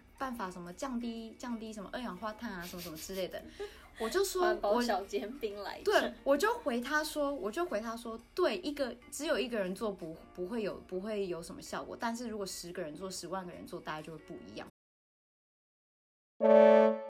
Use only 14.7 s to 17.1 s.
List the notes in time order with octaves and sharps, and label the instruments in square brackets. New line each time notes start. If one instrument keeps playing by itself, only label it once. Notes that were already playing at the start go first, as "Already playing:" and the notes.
[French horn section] A3 C#5 D5